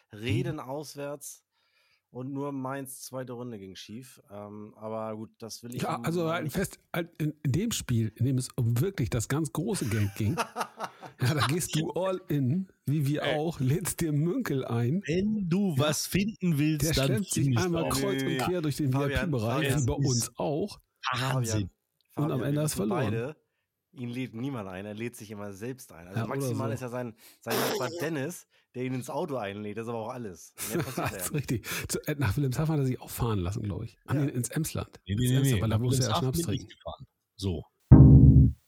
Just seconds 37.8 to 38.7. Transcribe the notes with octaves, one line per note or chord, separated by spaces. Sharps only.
D#1 C#2 C3 D#3